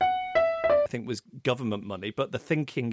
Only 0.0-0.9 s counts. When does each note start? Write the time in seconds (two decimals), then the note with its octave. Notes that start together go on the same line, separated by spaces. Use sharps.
0.01 F#5
0.35 E5
0.64 E5
0.70 D5